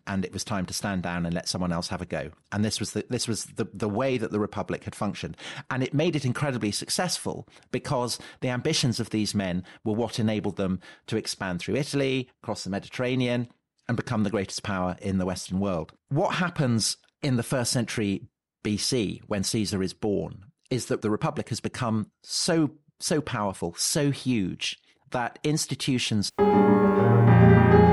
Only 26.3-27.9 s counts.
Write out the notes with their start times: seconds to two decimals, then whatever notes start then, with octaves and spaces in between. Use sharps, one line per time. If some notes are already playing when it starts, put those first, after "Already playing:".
26.38 G3 G#4
26.53 G2
26.68 G2
26.82 G3
26.98 A#2
27.12 A#2
27.27 F2 G4
27.42 G#3
27.49 G4
27.57 F2
27.71 G3 G#4